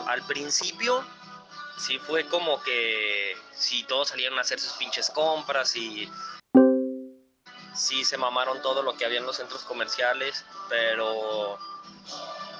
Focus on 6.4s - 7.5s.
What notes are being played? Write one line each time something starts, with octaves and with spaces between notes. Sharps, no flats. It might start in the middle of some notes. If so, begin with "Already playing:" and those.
C4 G4 C5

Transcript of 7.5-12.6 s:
sí se mamaron todo lo que había en los centros comerciales, pero